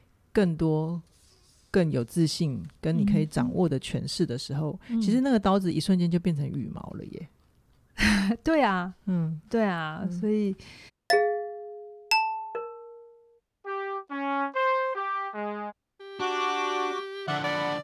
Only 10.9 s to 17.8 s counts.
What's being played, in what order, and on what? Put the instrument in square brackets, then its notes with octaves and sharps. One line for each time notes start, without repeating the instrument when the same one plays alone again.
[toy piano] G#4 F5 [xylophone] A6
[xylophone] A5
[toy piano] A#4
[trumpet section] G4
C#4
C5
G4
G#3
[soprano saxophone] G4
[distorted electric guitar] D4 [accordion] F#4 D6
[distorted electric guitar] D3 F3 [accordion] D5 E5 [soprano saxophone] F#5
[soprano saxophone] D5 [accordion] F#5 B5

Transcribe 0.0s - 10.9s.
更多、更有自信，跟你可以掌握的诠释的时候，其实那个刀子一瞬间就变成羽毛了耶。对啊，嗯，对啊，嗯、所以